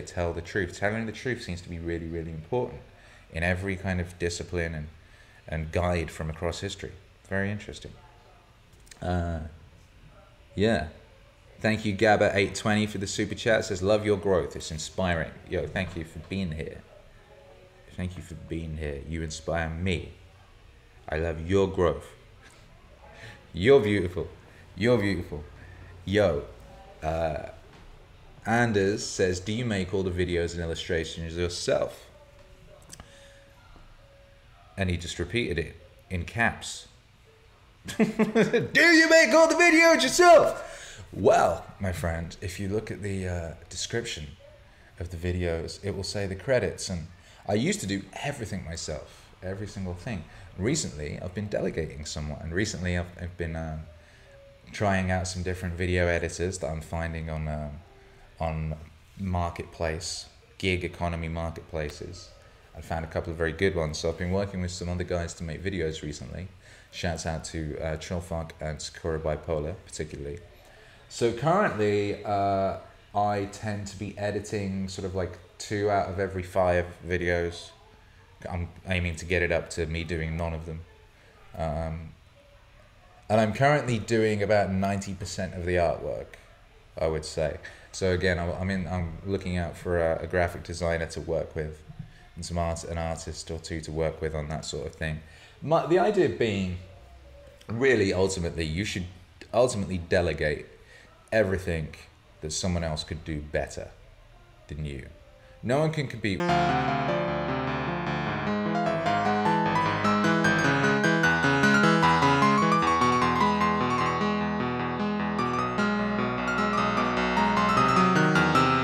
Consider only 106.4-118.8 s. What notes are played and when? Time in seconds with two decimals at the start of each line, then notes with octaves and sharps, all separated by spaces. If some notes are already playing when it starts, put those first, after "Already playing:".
Already playing: F3
106.48 D2 F5
106.69 C3 F#5
106.88 D2 F5
107.08 F3 D5
107.28 D2
107.48 C3
107.67 D2
107.88 F3
108.06 D2
108.27 G#2
108.47 G#3
108.66 E3
108.75 F5
108.86 G#1 E5
109.06 G#2 F5
109.25 G#3 F#5
109.45 E3 A5
109.66 G#1
109.75 B5
109.86 G#2
110.04 G#3 E6
110.24 E3 F#6
110.44 G#1 G6
110.59 G6
110.64 C#3 F#6
110.83 G#3 F#6
111.04 E3 G6
111.23 E2 F#6
111.43 C#3 F#6
111.63 G#3 F#6
111.74 F6
111.83 E3 E6
112.03 E2 B5
112.22 C#3 B5
112.42 G#3 C6
112.58 E3 C#6
112.72 D6
112.82 E2 C#6
113.01 B2 C#6
113.12 C#6
113.21 E2 C6
113.36 C6
113.41 G#3 B5
113.60 E2 C6
113.80 B2
113.90 C#6
113.98 E2 C6
114.06 C#6
114.21 G#3
114.41 E2
114.60 B2
114.79 E2
115.00 G#3
115.19 E2
115.39 B2 D6
115.53 D6
115.58 B1 D#6
115.78 G#3 F6
115.99 B1
116.18 B2
116.38 B1
116.48 F6
116.58 G#3 E6
116.73 D6
116.77 B1 D#6
116.97 B2 D6
117.17 B1
117.37 G#3 A#5
117.56 B1 C6
117.69 E6
117.77 C3 D#6
117.88 E6
117.96 F#3 D#6
118.15 D#3 F#6
118.35 E2 F6
118.55 C3 E6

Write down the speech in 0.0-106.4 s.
tell the truth. Telling the truth seems to be really, really important in every kind of discipline and, and guide from across history. Very interesting. Uh, yeah. Thank you, Gabba820, for the super chat. It says, Love your growth. It's inspiring. Yo, thank you for being here. Thank you for being here. You inspire me. I love your growth. You're beautiful. You're beautiful. Yo, uh, Anders says, Do you make all the videos and illustrations yourself? And he just repeated it in caps. Do you make all the videos yourself? Well, my friend, if you look at the uh, description of the videos, it will say the credits. And I used to do everything myself, every single thing. Recently, I've been delegating somewhat, and recently I've, I've been uh, trying out some different video editors that I'm finding on uh, on marketplace, gig economy marketplaces. I found a couple of very good ones. So I've been working with some other guys to make videos recently. Shouts out to uh, and Sakura Bipolar, particularly. So currently, uh, I tend to be editing sort of like two out of every five videos. I'm aiming to get it up to me doing none of them. Um, and I'm currently doing about 90% of the artwork, I would say. So again, I'm in, I'm looking out for a, a graphic designer to work with and some art, an artist or two to work with on that sort of thing. My, the idea being, really, ultimately, you should ultimately delegate everything that someone else could do better than you. No one can compete